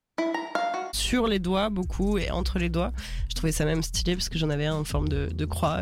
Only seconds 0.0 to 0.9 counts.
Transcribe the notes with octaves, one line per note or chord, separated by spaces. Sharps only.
E4
A#5
F5
F#4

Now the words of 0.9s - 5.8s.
Sur les doigts, beaucoup, et entre les doigts. Je trouvais ça même stylé parce que j'en avais un en forme de, de croix.